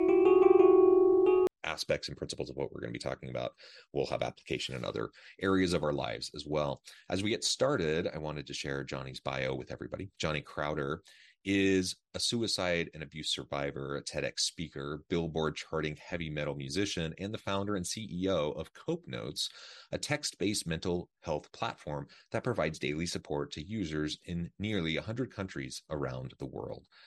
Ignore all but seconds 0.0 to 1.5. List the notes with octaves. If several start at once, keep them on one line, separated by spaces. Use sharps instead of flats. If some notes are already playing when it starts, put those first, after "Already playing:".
Already playing: E4 F#4
F4 G4
F#4 G#4
F4 G4
E4 F#4
F#4 G#4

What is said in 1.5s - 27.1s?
aspects and principles of what we're going to be talking about will have application in other areas of our lives as well. As we get started, I wanted to share Johnny's bio with everybody. Johnny Crowder is a suicide and abuse survivor, a TEDx speaker, billboard charting heavy metal musician, and the founder and CEO of Cope Notes, a text based mental health platform that provides daily support to users in nearly 100 countries around the world.